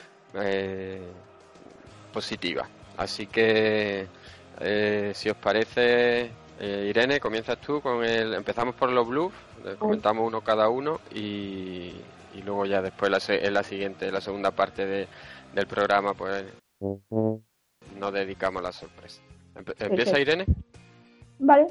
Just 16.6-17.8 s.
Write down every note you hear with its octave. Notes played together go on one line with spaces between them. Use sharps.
G2
A2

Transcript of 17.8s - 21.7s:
nos dedicamos a la sorpresa. ¿Empieza. Irene? Vale,